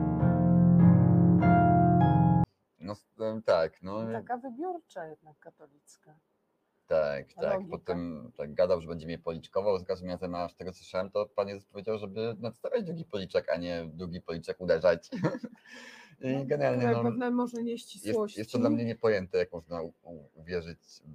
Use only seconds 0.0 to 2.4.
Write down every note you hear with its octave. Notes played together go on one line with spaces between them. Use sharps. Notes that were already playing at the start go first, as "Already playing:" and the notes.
Already playing: F1 D#2 D#3 G#3
F2 C3 F3
A#1 G#2 F3 G#3
F1 F2 C3 F3 G#3 F5
F2 D#3 G#3 G#5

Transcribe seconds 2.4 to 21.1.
no e, tak, no Taka wybiórcza jednak katolicka. Tak, tak. logika. Potem tak gadał, że będzie mnie policzkował, za każdym razem, a z tego co słyszałem, to pan Jezus powiedział, żeby nadstawiać drugi policzek, a nie drugi policzek uderzać. I generalnie Tutaj no, pewne może jest, nieścisłości. jest to dla mnie niepojęte, jak można uwierzyć,